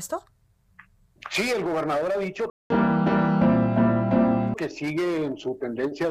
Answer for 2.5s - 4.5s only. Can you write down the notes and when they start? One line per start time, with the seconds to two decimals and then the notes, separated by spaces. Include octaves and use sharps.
2.70 E3 G3 A#3
3.06 E3 G3 A#3
3.41 A#2 G3 C4 E4
3.76 A#2 G3 C4 E4
4.11 A#2 G3 C4 E4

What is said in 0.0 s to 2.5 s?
esto? Sí, el gobernador ha dicho